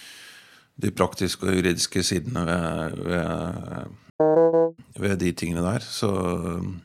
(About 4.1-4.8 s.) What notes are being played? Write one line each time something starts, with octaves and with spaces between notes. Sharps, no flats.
D#3
E3
E3